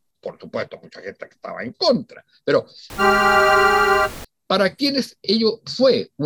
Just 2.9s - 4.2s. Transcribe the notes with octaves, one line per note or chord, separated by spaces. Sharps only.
G#3 G4 F6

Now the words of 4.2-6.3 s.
para quienes ello fue,